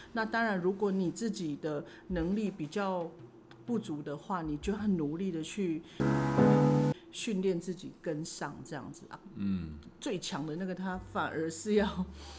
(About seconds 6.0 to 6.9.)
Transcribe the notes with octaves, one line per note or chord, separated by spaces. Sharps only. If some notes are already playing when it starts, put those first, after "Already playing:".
Already playing: C#2 C#3 G#3 B3 E4
D3 G#3 B3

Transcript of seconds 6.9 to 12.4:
训练自己跟上这样子啊。嗯，最强的那个他反而是要要